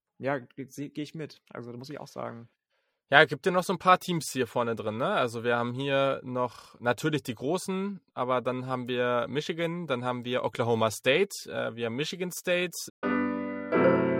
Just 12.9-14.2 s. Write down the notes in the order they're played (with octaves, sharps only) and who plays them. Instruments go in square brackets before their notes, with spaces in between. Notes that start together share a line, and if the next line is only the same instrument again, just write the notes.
[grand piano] G3 B3 D4
[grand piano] C3 F#3 A3 E4 [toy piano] B4
[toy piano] C5
C5